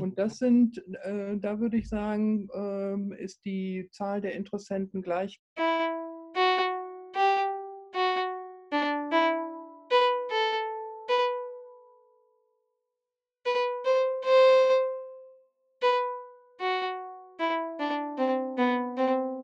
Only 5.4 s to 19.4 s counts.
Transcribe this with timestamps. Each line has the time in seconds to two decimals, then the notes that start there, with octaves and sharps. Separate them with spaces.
5.58 E4
6.36 F#4
7.15 G4
7.95 F#4
8.72 D4
9.12 E4
9.91 B4
10.31 A4
11.09 B4
13.46 B4
13.85 C5
14.25 C5
15.82 B4
16.61 F#4
17.39 E4
17.80 D4
18.18 C4
18.58 B3
18.98 C4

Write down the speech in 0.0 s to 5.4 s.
Und das sind, äh, da würde ich sagen, ähm, ist die Zahl der Interessenten gleich